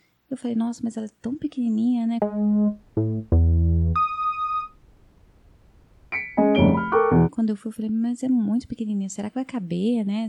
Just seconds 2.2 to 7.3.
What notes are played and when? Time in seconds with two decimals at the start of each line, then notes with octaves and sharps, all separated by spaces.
2.22 G#3
2.97 A2
3.32 E2
3.96 D#6
6.12 B6 C#7 D7
6.37 G#3 C#4 D#5 G#5
6.55 F1 C2 C#3 C#5 D7 G7
6.74 B5 F6
6.92 A4 A#4 G5 C#6 D6 F#6
7.11 E2 B2 E3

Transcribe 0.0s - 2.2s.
Eu falei, nossa, mas ela é tão pequenininha, né?